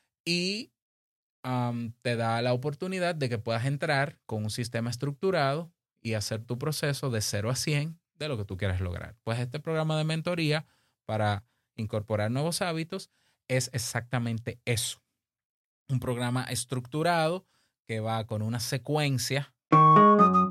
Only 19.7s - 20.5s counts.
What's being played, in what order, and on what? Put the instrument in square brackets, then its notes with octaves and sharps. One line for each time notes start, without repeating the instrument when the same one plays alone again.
[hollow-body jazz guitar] D#3 [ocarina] C#6
[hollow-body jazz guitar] G#3
[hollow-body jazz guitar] F#2 [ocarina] D#6
[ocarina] D#6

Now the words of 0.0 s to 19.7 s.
y um, te da la oportunidad de que puedas entrar con un sistema estructurado y hacer tu proceso de 0 a 100 de lo que tú quieras lograr. Pues este programa de mentoría para incorporar nuevos hábitos es exactamente eso. Un programa estructurado que va con una secuencia